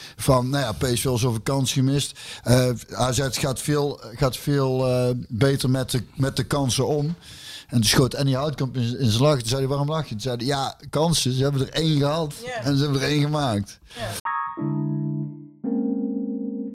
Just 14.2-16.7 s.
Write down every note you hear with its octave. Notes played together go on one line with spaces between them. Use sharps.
A#5 C#6 D#6 E6 G#6 A#6
D3 G#3 D4 E4
G#3 A#3 C4 C#4 A#4